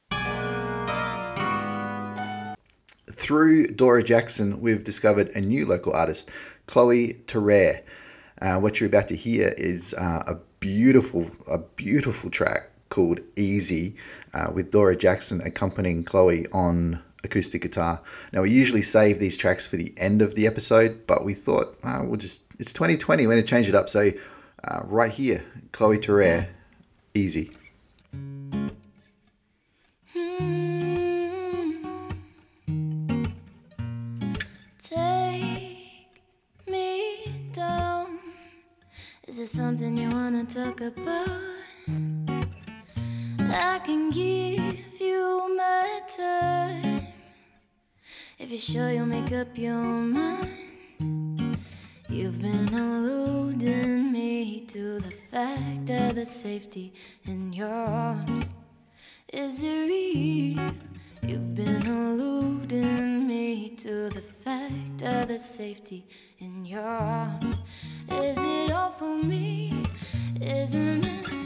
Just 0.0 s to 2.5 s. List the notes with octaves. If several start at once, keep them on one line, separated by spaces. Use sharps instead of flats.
B1 D5 G#5
G#3 A#3 B3 D4
E4 F4 D5 D#5 F5
G#2 G3 B3 F#4
A4 F#5